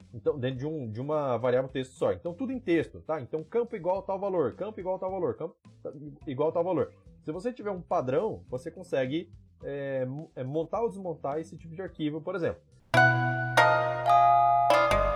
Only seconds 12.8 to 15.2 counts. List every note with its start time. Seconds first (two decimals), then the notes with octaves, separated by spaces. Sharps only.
12.94 B2 E4 F#5
13.57 F3 A#4 D#5
14.06 F5 G#5 D#6
14.70 E4 F4 D5 D#6
14.91 G1 G#3